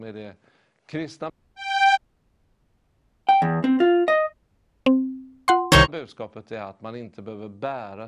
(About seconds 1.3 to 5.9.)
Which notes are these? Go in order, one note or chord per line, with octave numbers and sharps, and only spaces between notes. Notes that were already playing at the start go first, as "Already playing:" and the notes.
G5
G5
E2
C4
F4
D#5
C4
F4 F#5 C6
C2 D#3 D#4 C5 C#5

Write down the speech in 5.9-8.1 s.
budskapet är att man inte behöver bära